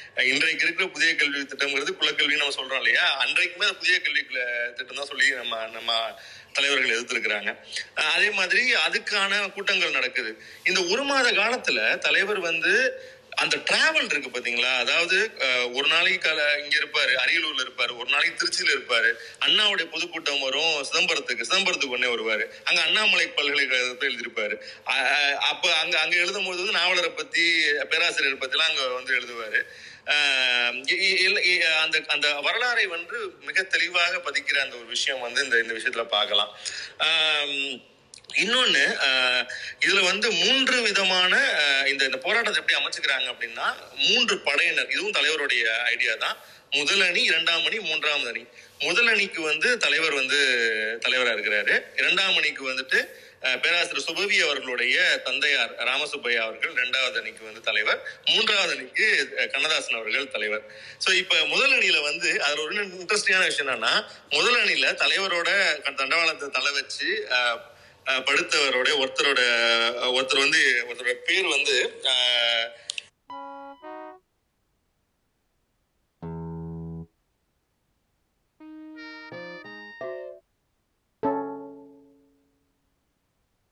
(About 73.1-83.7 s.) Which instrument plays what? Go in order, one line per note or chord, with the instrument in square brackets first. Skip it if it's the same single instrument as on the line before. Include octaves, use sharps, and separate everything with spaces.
[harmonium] C#4 [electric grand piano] B5
[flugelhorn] D#4 [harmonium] F#4
[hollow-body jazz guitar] E2
[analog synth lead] D#4
[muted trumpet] A#4
[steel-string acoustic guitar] F3 [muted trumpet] D5
[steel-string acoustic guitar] G#3 [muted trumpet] A#5
[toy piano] F#4 E5 [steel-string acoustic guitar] C5 [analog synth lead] D5
[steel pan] C#4 A4